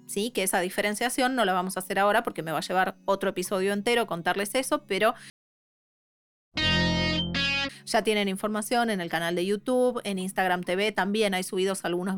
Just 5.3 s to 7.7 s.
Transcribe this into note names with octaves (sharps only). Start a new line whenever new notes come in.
F1 F3 D#4
C#4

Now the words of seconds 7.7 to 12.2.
ya tienen información en el canal de YouTube, en Instagram TV también hay subidos algunos